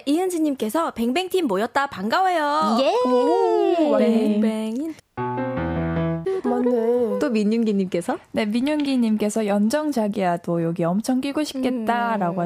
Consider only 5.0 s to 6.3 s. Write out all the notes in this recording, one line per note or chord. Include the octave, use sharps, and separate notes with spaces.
B2
C4
E2
E3
E3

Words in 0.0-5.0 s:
이은지님께서 뱅뱅팀 모였다 반가워요. 예! 오, 뱅뱅